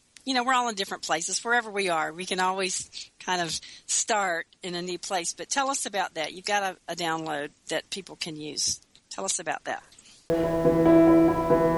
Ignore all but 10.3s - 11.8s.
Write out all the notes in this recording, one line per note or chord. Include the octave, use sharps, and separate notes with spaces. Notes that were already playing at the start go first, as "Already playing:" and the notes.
Already playing: E3
E4
E3
E4
E4
E4
E3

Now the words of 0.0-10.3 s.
you know, we're all in different places. Wherever we are, we can always kind of start in a new place. But tell us about that. You've got a, a download that people can use. Tell us about that.